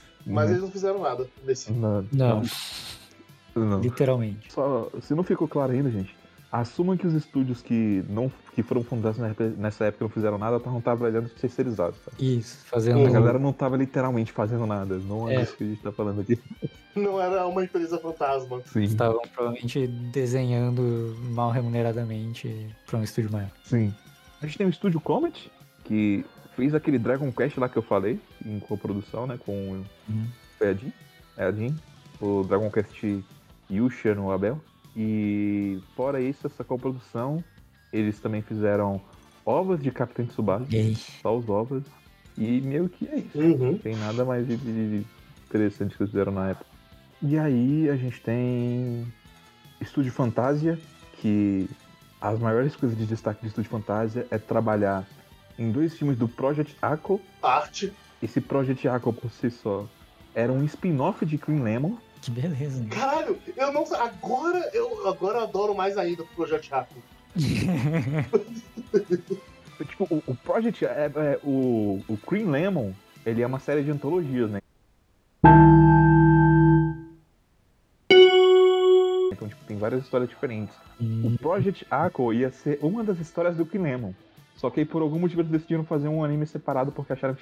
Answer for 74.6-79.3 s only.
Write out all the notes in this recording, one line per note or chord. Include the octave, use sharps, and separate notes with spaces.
C2 D#3 E4 G#5 A5 G6
F#4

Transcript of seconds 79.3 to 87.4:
Então, tipo, tem várias histórias diferentes. O Project Aqua ia ser uma das histórias do Green Lemon. Só que aí, por algum motivo, eles decidiram fazer um anime separado porque acharam que